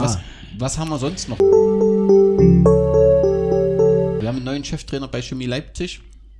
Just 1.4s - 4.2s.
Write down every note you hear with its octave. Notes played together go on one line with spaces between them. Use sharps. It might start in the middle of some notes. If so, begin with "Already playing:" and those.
Already playing: F2 G3 G4 A4
A4
A4
G4
D2 C#3 F3 G4
A4 C#5
A4
G4
G4
A4